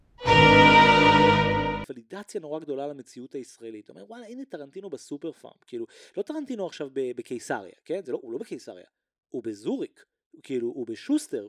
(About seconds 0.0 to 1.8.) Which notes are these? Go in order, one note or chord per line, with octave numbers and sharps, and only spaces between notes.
G#1 D4 D#4 A#4 B4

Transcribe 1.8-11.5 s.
ולידציה נורא גדולה למציאות הישראלית. אומר, וואלה, הנה טרנטינו בסופר פארם. כאילו, לא טרנטינו עכשיו בקיסריה, כן? זה לא, הוא לא בקיסריה, הוא בזוריק. כאילו הוא בשוסטר,